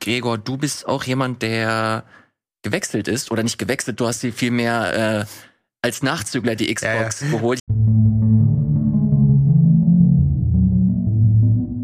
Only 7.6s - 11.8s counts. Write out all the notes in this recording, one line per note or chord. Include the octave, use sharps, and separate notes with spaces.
A2
A3
A2
A3
D3
D3
A3
G#3
C#3
C#3
E3
A3
F3
C#3
E2
A#2
F#3
F#3
A#3
A2
A2
B3
B3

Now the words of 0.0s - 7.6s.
Gregor, du bist auch jemand, der gewechselt ist oder nicht gewechselt, du hast sie vielmehr äh, als Nachzügler die Xbox ja, ja. geholt.